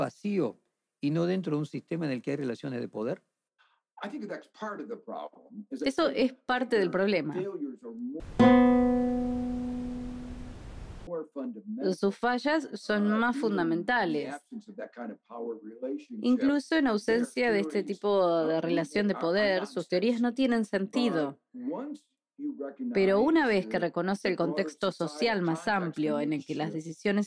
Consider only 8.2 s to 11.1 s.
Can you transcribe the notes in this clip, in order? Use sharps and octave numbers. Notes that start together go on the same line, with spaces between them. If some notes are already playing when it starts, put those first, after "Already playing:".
B3 C5